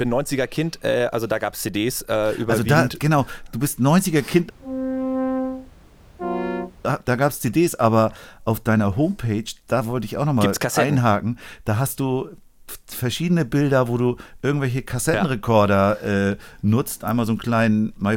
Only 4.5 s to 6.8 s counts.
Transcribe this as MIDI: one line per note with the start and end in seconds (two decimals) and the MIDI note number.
4.63 5.62 60
6.21 6.63 54
6.21 6.63 59
6.21 6.63 65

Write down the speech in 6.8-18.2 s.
da gab es CDs, aber auf deiner Homepage, da wollte ich auch nochmal einhaken, da hast du verschiedene Bilder, wo du irgendwelche Kassettenrekorder ja. äh, nutzt. Einmal so einen kleinen My